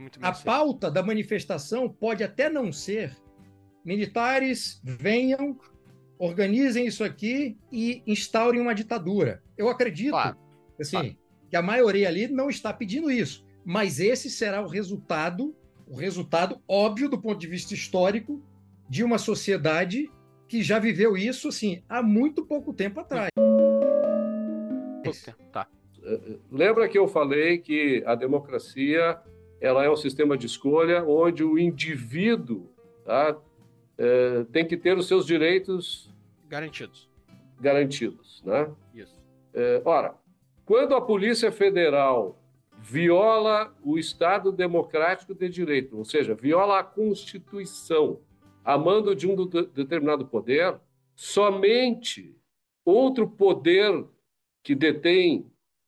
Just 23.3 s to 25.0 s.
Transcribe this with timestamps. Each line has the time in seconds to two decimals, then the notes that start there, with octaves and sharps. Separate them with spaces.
23.37 A3 C#5
23.59 D#4 C#5
23.82 C4 D5
24.04 A3 D#5
24.26 A3
24.48 D#4
24.70 C4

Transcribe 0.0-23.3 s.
a pauta da manifestação pode até não ser militares venham, organizem isso aqui e instaurem uma ditadura. Eu acredito, claro. assim, claro. que a maioria ali não está pedindo isso, mas esse será o resultado, o resultado óbvio do ponto de vista histórico de uma sociedade que já viveu isso assim há muito pouco tempo atrás.